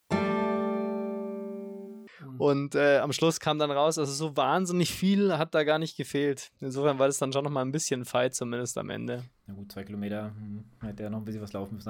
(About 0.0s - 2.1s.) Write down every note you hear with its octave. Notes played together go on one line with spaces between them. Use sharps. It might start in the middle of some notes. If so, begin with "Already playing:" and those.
G3 A3 A5